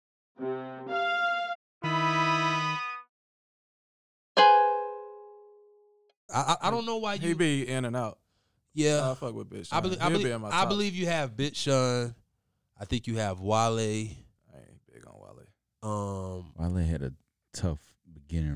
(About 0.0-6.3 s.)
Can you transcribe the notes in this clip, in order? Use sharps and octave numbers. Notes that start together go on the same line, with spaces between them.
C3
F5
D#3 B3 E4 B5 D#6
G#4 B4 C5 G#5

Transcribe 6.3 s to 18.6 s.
I, I I don't know why you. he be in and out. yeah, I fuck with Big Sean. I believe. I believe, be in my I believe you have Big Sean. I think you have Wale. I ain't big on Wale. Um, Wale had a tough beginning.